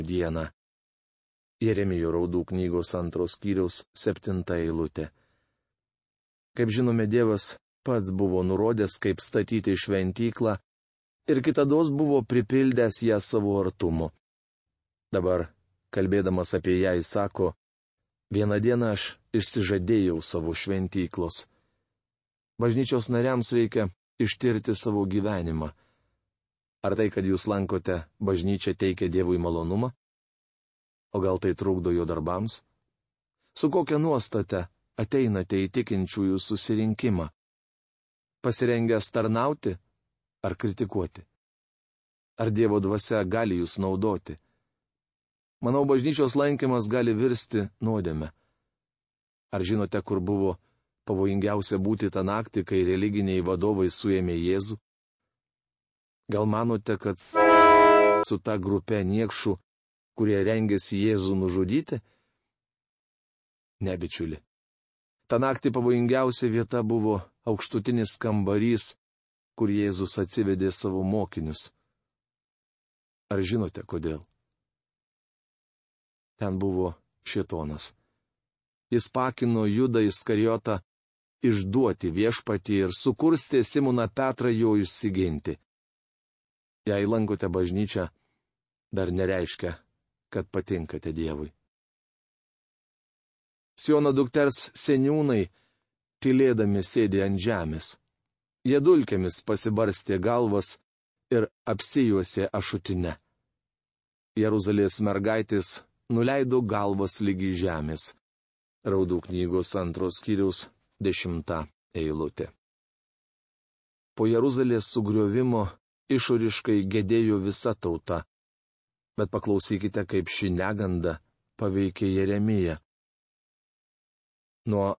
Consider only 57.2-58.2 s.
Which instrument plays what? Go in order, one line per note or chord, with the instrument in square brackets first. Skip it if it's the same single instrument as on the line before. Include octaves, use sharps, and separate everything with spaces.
[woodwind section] G#2 E4